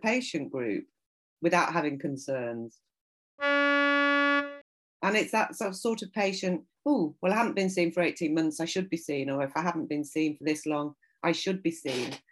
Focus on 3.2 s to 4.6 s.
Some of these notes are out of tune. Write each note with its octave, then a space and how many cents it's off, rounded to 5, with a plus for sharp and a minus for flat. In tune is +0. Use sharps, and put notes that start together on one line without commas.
C#4 +45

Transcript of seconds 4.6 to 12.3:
And it's that sort of patient, oh, well, I haven't been seen for 18 months, I should be seen. Or if I haven't been seen for this long, I should be seen.